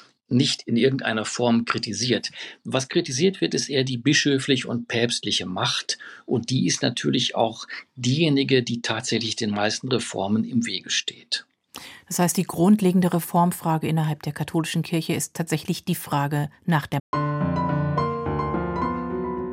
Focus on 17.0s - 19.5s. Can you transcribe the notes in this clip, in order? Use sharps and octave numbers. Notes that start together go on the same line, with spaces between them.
D3 C6
F2
B5
D3
A#3 C6
D2
C6
F3
B5
B3 C6
F#3
B5
F#3